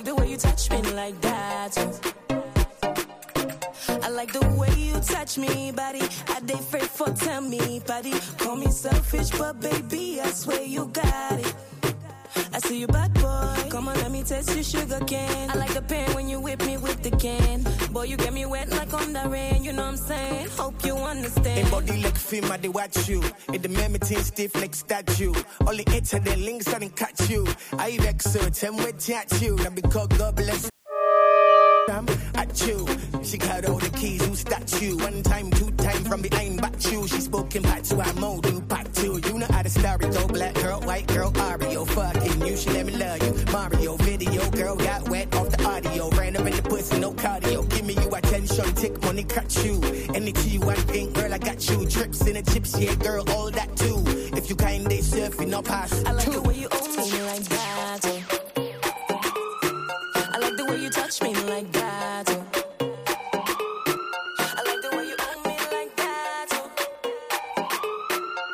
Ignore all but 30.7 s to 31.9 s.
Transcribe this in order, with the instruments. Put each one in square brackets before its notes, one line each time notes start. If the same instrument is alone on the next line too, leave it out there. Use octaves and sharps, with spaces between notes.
[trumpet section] G#4 D5 D#5